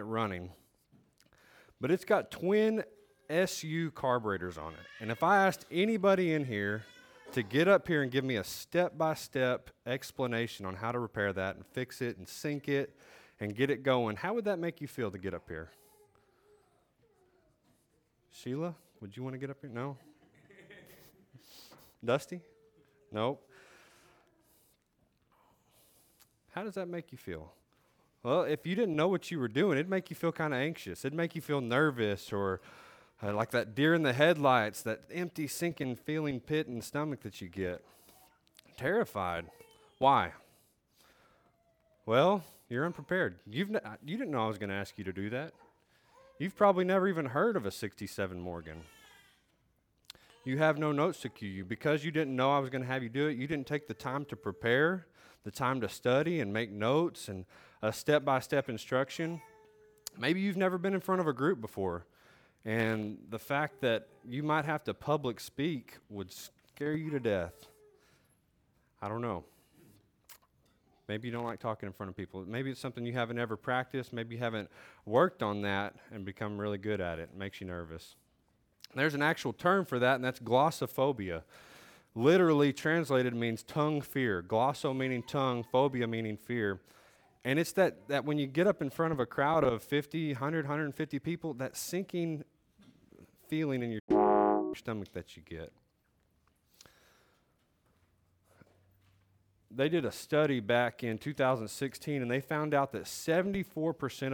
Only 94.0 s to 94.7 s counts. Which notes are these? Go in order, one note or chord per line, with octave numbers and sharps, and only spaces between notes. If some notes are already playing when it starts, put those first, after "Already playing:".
G#2 D#4 F#4